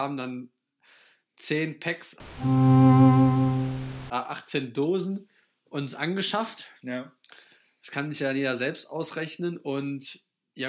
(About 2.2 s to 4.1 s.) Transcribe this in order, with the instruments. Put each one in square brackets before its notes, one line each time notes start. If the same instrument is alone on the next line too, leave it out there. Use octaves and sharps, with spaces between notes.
[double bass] C3 C4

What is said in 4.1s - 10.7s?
18 Dosen uns angeschafft. Ja. Das kann sich ja jeder selbst ausrechnen. Und ja